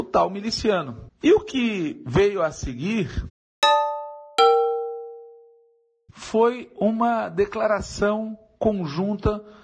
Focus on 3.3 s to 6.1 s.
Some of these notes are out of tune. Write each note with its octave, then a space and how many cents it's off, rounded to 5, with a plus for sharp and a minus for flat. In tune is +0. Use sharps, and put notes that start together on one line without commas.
D5 +0 A5 +0 D#6 +0
A#4 +0 G5 +0 E6 +25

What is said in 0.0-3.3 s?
tal miliciano. E o que veio a seguir